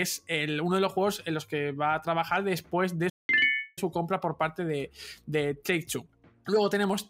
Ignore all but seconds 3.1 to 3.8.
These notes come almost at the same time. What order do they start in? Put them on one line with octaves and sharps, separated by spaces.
C7 A6 F#7 C#7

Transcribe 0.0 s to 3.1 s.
es el- uno de los juegos en los que va a trabajar después de